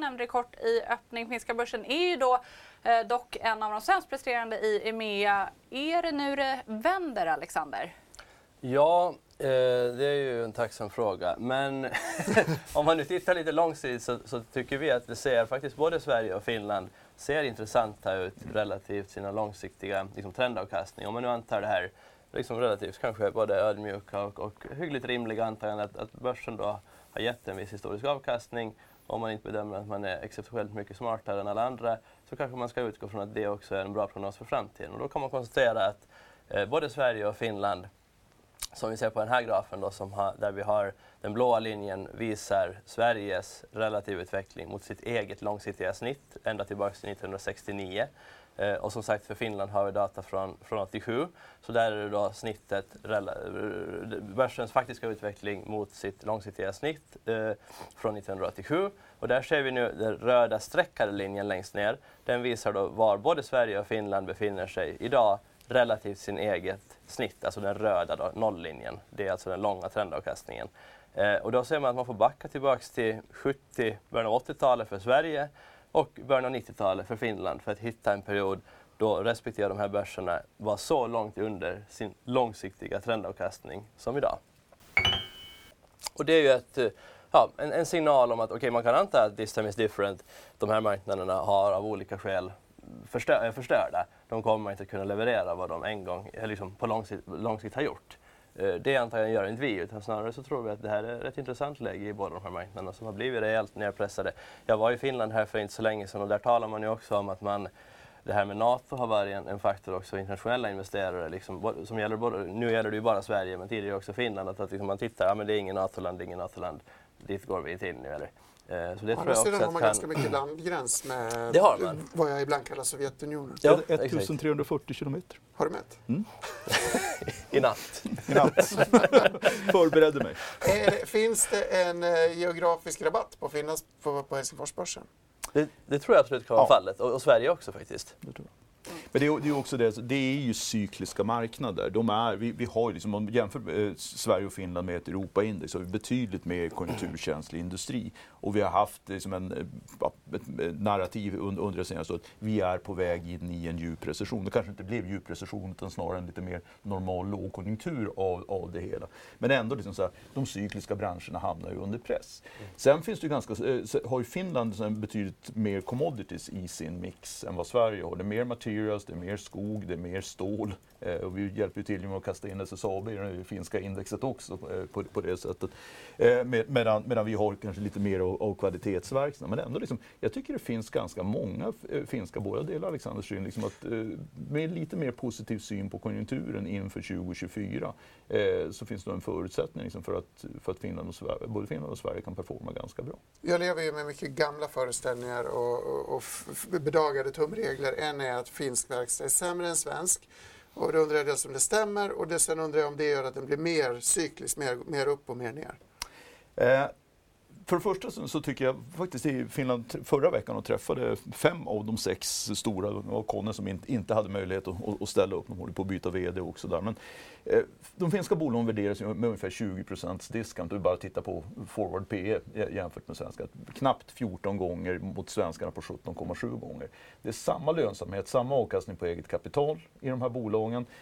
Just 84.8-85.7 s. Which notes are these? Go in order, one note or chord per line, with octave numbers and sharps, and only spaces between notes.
C#7
F#7
G7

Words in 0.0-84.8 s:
Nämnde det kort i öppning. Finska börsen är ju då eh, dock en av de sämst presterande i EMEA. Är det nu det vänder, Alexander? Ja, eh, det är ju en tacksam fråga. Men om man nu tittar lite långsiktigt så, så, tycker vi att det ser faktiskt både Sverige och Finland ser intressanta ut relativt sina långsiktiga liksom, trendavkastning. Om man nu antar det här liksom relativt kanske både ödmjuka och, och hyggligt rimliga antagandet att, att börsen då har gett en viss historisk avkastning. Om man inte bedömer att man är exceptionellt mycket smartare än alla andra så kanske man ska utgå från att det också är en bra prognos för framtiden. Och då kan man konstatera att eh, både Sverige och Finland som vi ser på den här grafen då, som har, där vi har den blåa linjen visar Sveriges relativa utveckling mot sitt eget långsiktiga snitt ända tillbaka till 1969. Eh, och som sagt för Finland har vi data från, från 87. Så där är det då snittet, eh, börsens faktiska utveckling mot sitt långsiktiga snitt eh, från 1987. Och där ser vi nu den röda streckade linjen längst ner. Den visar då var både Sverige och Finland befinner sig idag relativt sin eget snitt, alltså den röda då, nolllinjen. Det är alltså den långa trendavkastningen. Eh, och då ser man att man får backa tillbaks till 70, början av 80-talet för Sverige och början av 90-talet för Finland för att hitta en period då respektive de här börserna var så långt under sin långsiktiga trendavkastning som idag.